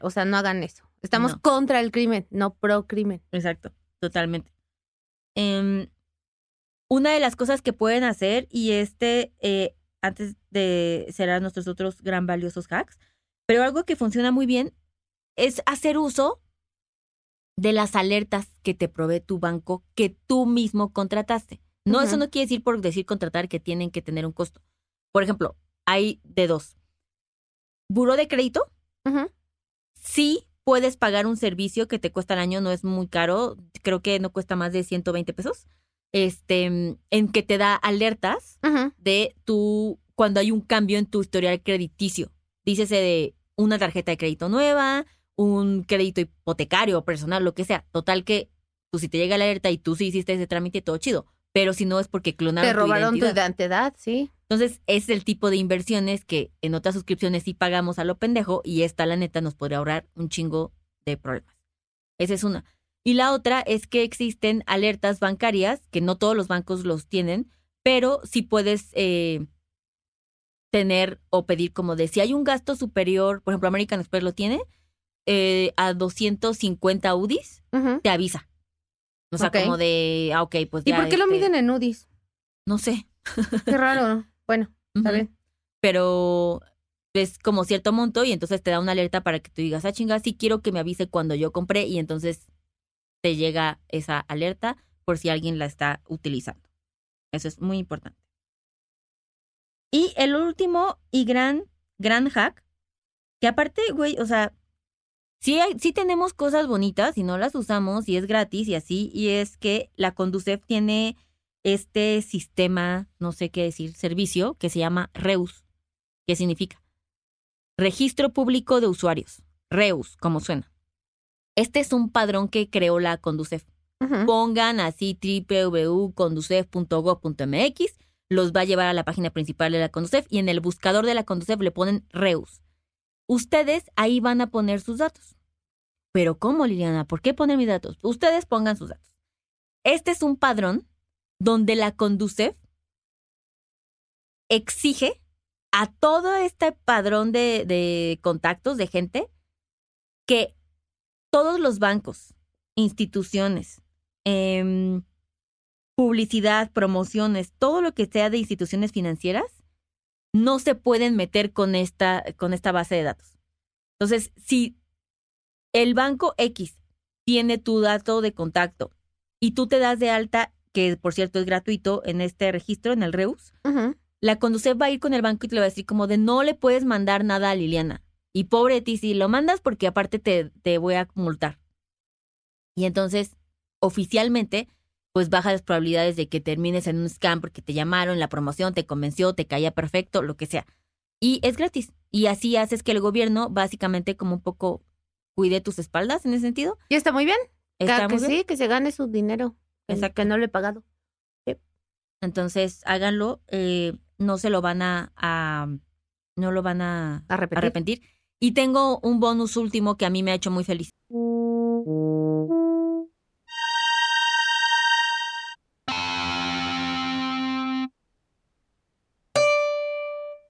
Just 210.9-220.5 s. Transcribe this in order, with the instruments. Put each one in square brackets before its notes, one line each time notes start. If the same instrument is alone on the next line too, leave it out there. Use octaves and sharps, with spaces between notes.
[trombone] A#3
D#3
E4
[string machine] A#5 G6
[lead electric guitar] C4 A5
[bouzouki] D5